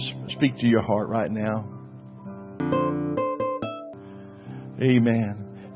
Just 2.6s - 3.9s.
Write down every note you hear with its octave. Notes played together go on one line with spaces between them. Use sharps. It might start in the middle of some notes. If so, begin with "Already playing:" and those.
Already playing: F2 D3
C5
C5
C5
E5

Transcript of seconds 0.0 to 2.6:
speak to your heart right now.